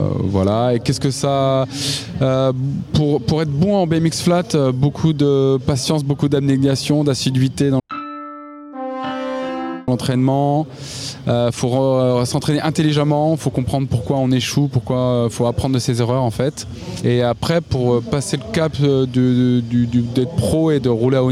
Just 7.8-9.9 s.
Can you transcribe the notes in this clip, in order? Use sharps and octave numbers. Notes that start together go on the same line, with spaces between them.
D4 E6
C4
D4 G4
F3 E4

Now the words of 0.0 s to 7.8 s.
voilà. Et qu'est-ce que ça. euh, pour, pour être bon en BMX flat, euh, beaucoup de patience, beaucoup d'abnégation, d'assiduité dans